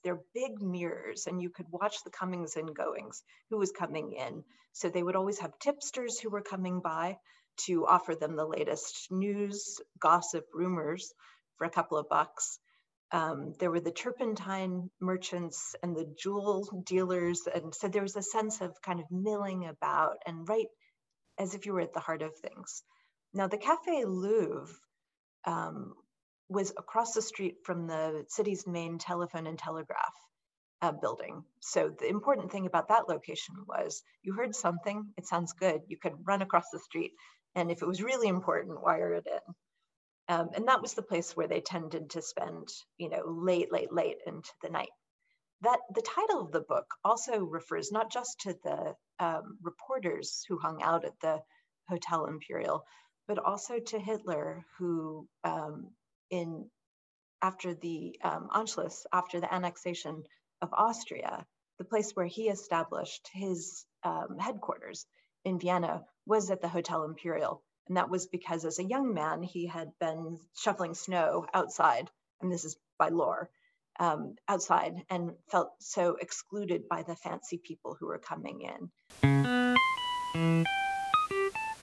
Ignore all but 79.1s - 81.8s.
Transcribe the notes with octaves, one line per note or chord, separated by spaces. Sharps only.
C#3
B3
C6
B5
E3
G5
D#6
G4
A5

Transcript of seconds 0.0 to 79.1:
They're big mirrors, and you could watch the comings and goings, who was coming in. So they would always have tipsters who were coming by to offer them the latest news, gossip, rumors for a couple of bucks um, there were the turpentine merchants and the jewel dealers. And so there was a sense of kind of milling about and right as if you were at the heart of things. Now, the Cafe Louvre um, was across the street from the city's main telephone and telegraph uh, building. So the important thing about that location was you heard something, it sounds good, you could run across the street. And if it was really important, wire it in. Um, and that was the place where they tended to spend, you know, late, late, late into the night. That the title of the book also refers not just to the um, reporters who hung out at the Hotel Imperial, but also to Hitler, who um, in after the um, Anschluss, after the annexation of Austria, the place where he established his um, headquarters in Vienna was at the Hotel Imperial. And that was because as a young man, he had been shoveling snow outside, and this is by lore, um, outside, and felt so excluded by the fancy people who were coming in.